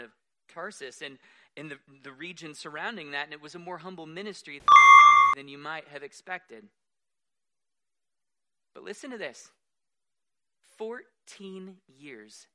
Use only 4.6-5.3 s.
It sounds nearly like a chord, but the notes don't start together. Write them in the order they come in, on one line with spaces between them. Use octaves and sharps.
D6 C#6 C7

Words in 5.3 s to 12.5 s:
than you might have expected. But listen to this 14 years